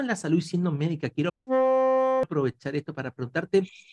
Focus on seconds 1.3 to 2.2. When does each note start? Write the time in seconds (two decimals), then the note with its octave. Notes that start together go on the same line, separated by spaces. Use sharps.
1.49 C4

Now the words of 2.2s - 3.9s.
aprovechar esto para preguntarte,